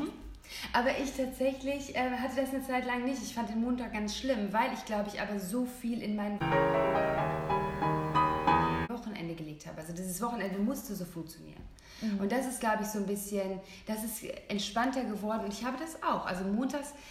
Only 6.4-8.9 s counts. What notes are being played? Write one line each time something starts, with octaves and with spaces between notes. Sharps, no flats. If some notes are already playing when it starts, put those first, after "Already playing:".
Already playing: C#2 E3 G5 A#5
C#3 A#4 C#5
C#5 E5
G3
D#5 G5
D#2 E5 G#5
G3 G#5 B5
D#3 G#5 B5
D#2 B5 D#6
E2 G#5 B5